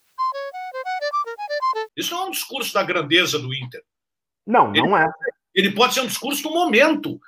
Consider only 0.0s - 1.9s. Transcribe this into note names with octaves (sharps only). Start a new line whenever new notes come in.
C6
C#5
F#5
C5
F#5
D5
D6
A#4
G#5
D5
C6
A4